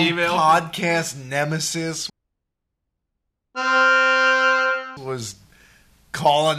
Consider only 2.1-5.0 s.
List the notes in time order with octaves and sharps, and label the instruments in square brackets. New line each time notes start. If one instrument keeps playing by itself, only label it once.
[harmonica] C4 F6